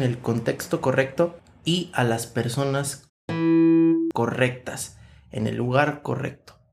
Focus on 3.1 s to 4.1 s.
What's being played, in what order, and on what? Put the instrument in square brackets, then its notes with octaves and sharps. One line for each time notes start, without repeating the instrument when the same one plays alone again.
[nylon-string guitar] E3